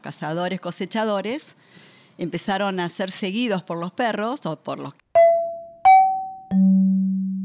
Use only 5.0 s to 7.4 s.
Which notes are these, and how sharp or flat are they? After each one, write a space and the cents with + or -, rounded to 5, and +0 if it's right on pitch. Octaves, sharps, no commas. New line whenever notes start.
E5 +35
G5 -45
G3 -45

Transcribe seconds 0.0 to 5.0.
cazadores, cosechadores. Empezaron a ser seguidos por los perros o por los